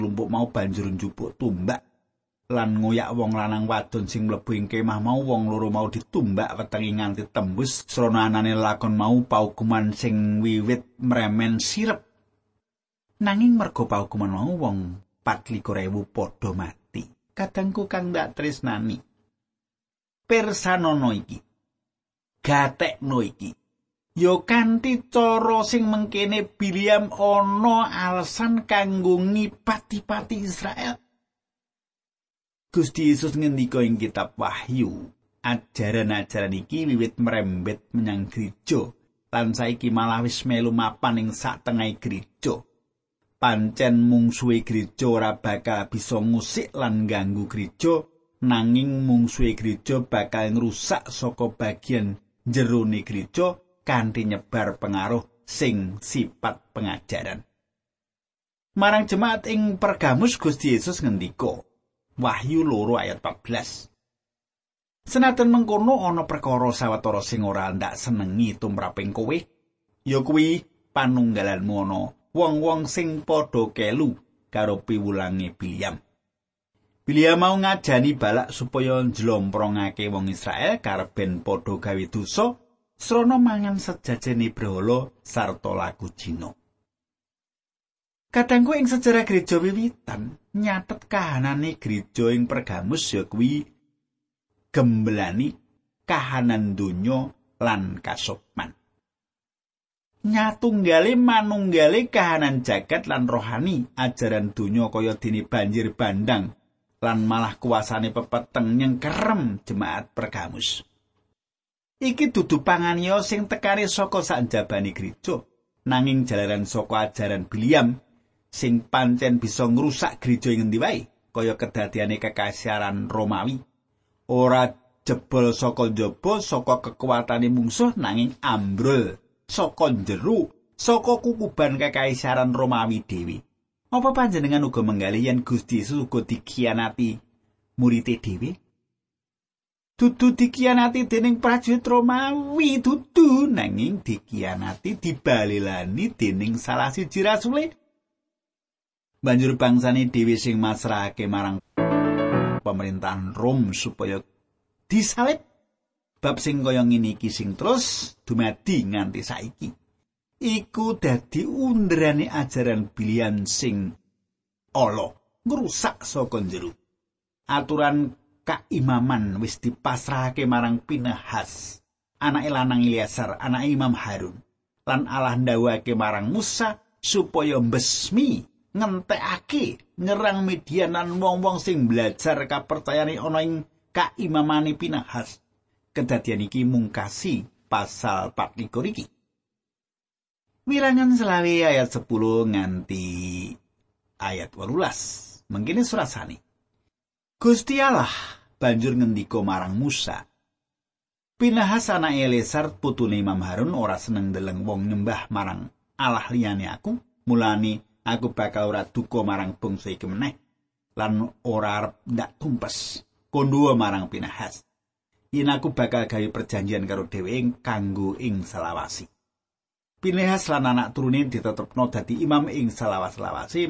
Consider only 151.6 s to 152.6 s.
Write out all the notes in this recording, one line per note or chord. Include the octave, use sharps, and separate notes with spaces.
A1 A2 E3 A3 C#5
D4
A4
C#5
E1 E2 B2 F#3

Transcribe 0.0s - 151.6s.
nglumpuk mau banjur njupuk tumbak lan ngoyak wong lanang wadon sing mlebu ing kemah mau wong loro mau ditumbak wetengi nganti tembus srana anane lakon mau paukuman sing wiwit mremen sirep. Nanging mergo paukuman mau wong 24.000 padha mati. Kadangku kang ndak tresnani. Persanono iki. Gatekno iki. Yo kanthi cara sing mengkene Biliam ana alasan kanggo ngipati-pati Israel Gusti Yesus ngendika ing kitab Wahyu, ajaran-ajaran iki wiwit merembet menyang gereja lan saiki malah wis melu mapan ing sak tengahing gereja. Pancen mungsuhe gereja ora bakal bisa ngusik lan ganggu gereja, nanging mungsuhe gereja bakal ngrusak saka bagian jerone gereja kanthi nyebar pengaruh sing sifat pengajaran. Marang jemaat ing Pergamus Gusti Yesus ngendika, Wahyu loro ayat 14. Senajan mengkono ana perkara sawetara sing ora ndak senengi tumraping kowe, ya kuwi panunggalanmu ana wong-wong sing padha kelu karo piwulange Biliam. Biliam mau ngajani balak supaya njlomprongake wong Israel karben padha gawe dosa srana mangan sejajene brahala sarta lagu jino. Kadangku ing sejarah gereja wiwitan nyatet kahanane gereja ing Pergamus ya kuwi gembelani kahanan donya lan kasopman. Nyatunggale manunggale kahanan jagat lan rohani ajaran donya kaya dene banjir bandang lan malah kuasane pepeteng nyengkerem jemaat Pergamus. Iki dudu panganiya sing tekane saka sakjabane gereja nanging jalaran saka ajaran Biliam sing pancen bisa ngrusak gereja ing endi wae kaya kedadiane kekaisaran Romawi. Ora jebol saka njaba saka kekuatane mungsuh nanging ambrol saka jero saka kukuban kekaisaran Romawi dhewe. Apa panjenengan uga menggali yen Gusti Yesus uga dikhianati murite dhewe? Dudu dikhianati dening prajurit Romawi dudu nanging dikhianati dibalelani dening salah siji rasule banjur bangsane dhewe sing masrahake marang